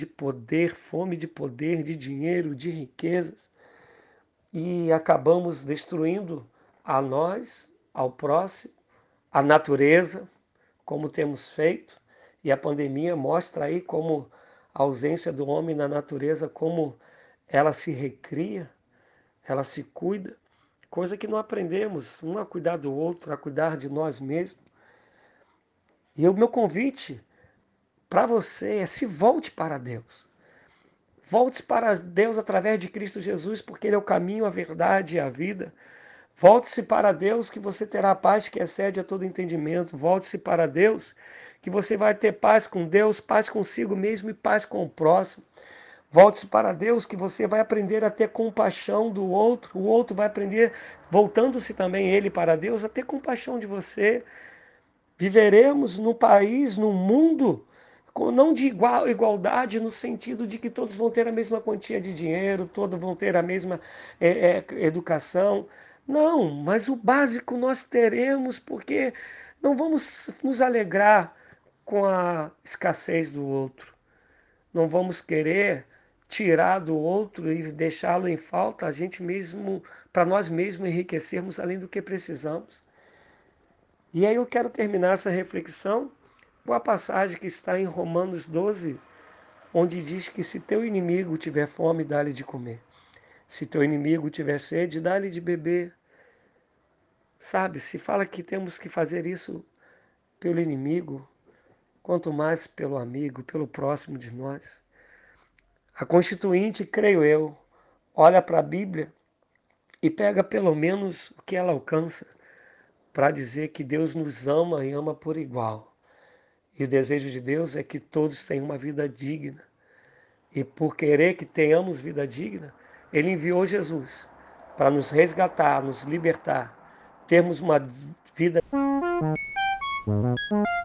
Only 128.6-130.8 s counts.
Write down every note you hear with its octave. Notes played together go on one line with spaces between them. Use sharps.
C#4
F4
D#3
C#7
G5
C#6
G#2
B2
G#6
G#3
F5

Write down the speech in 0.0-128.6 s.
de poder, fome de poder, de dinheiro, de riquezas. E acabamos destruindo a nós, ao próximo, a natureza, como temos feito, e a pandemia mostra aí como a ausência do homem na natureza, como ela se recria, ela se cuida coisa que não aprendemos, um a cuidar do outro, a cuidar de nós mesmos. E o meu convite para você é se volte para Deus. Volte para Deus através de Cristo Jesus, porque Ele é o caminho, a verdade e a vida. Volte-se para Deus, que você terá paz que excede a todo entendimento. Volte-se para Deus, que você vai ter paz com Deus, paz consigo mesmo e paz com o próximo. Volte-se para Deus, que você vai aprender a ter compaixão do outro. O outro vai aprender, voltando-se também ele para Deus, a ter compaixão de você. Viveremos no país, no mundo, não de igual, igualdade no sentido de que todos vão ter a mesma quantia de dinheiro, todos vão ter a mesma é, é, educação. Não, mas o básico nós teremos, porque não vamos nos alegrar com a escassez do outro. Não vamos querer tirar do outro e deixá-lo em falta, a gente mesmo, para nós mesmos enriquecermos além do que precisamos. E aí eu quero terminar essa reflexão com a passagem que está em Romanos 12, onde diz que se teu inimigo tiver fome, dá-lhe de comer. Se teu inimigo tiver sede, dá-lhe de beber. Sabe, se fala que temos que fazer isso pelo inimigo, quanto mais pelo amigo, pelo próximo de nós. A Constituinte, creio eu, olha para a Bíblia e pega pelo menos o que ela alcança para dizer que Deus nos ama e ama por igual. E o desejo de Deus é que todos tenham uma vida digna. E por querer que tenhamos vida digna, Ele enviou Jesus para nos resgatar, nos libertar, termos uma vida